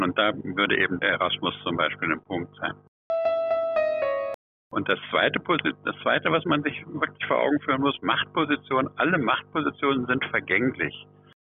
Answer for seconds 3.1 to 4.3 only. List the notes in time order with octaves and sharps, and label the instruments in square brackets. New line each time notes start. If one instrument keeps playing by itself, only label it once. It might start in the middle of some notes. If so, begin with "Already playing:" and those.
Already playing: [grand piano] E5
E5
E5
D#5
C#5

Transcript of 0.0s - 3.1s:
Und da würde eben der Erasmus zum Beispiel ein Punkt sein.